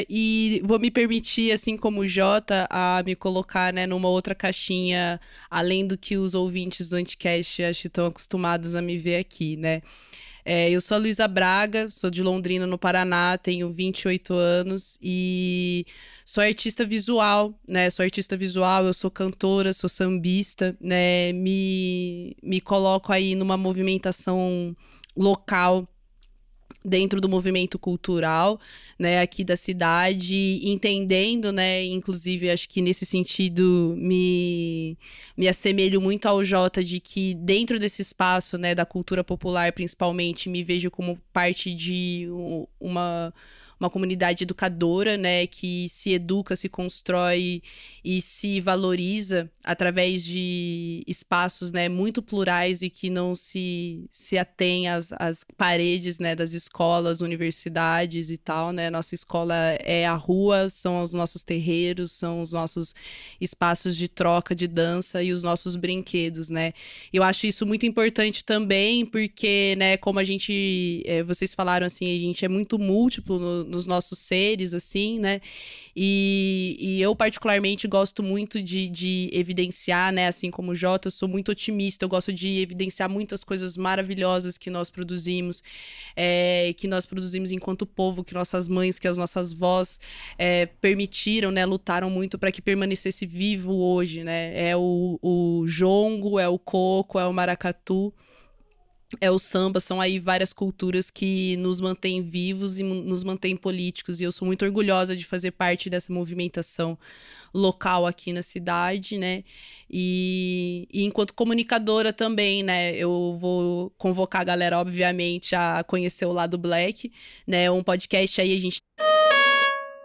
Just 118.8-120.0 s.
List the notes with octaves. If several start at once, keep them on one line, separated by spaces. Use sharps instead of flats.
D#5
C#5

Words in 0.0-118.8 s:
e vou me permitir, assim como o Jota, a me colocar, né, numa outra caixinha, além do que os ouvintes do Anticast acho que estão acostumados a me ver aqui, né? É, eu sou a Luísa Braga, sou de Londrina, no Paraná, tenho 28 anos e sou artista visual, né? Sou artista visual, eu sou cantora, sou sambista, né? Me, me coloco aí numa movimentação local dentro do movimento cultural, né, aqui da cidade, entendendo, né, inclusive acho que nesse sentido me me assemelho muito ao Jota de que dentro desse espaço, né, da cultura popular principalmente, me vejo como parte de uma uma comunidade educadora, né, que se educa, se constrói e se valoriza através de espaços, né, muito plurais e que não se, se atém às, às paredes, né, das escolas, universidades e tal, né, nossa escola é a rua, são os nossos terreiros, são os nossos espaços de troca, de dança e os nossos brinquedos, né, eu acho isso muito importante também, porque, né, como a gente, é, vocês falaram assim, a gente é muito múltiplo no, nos nossos seres, assim, né? E, e eu, particularmente, gosto muito de, de evidenciar, né? Assim como o Jota, eu sou muito otimista, eu gosto de evidenciar muitas coisas maravilhosas que nós produzimos, é, que nós produzimos enquanto povo, que nossas mães, que as nossas vós é, permitiram, né? Lutaram muito para que permanecesse vivo hoje, né? É o, o jongo, é o coco, é o maracatu é o samba, são aí várias culturas que nos mantêm vivos e nos mantêm políticos. E eu sou muito orgulhosa de fazer parte dessa movimentação local aqui na cidade, né? E, e, enquanto comunicadora também, né? Eu vou convocar a galera, obviamente, a conhecer o Lado Black, né? Um podcast aí, a gente